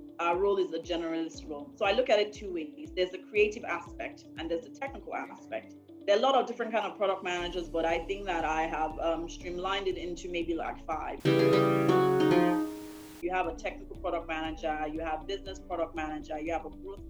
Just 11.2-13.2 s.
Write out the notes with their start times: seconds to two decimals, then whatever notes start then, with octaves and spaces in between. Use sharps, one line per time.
11.25 C#3 E3 G3 G4
11.39 G#4
11.53 G3 G4
11.89 F#3 F#4
12.20 D#4
12.31 F3 F4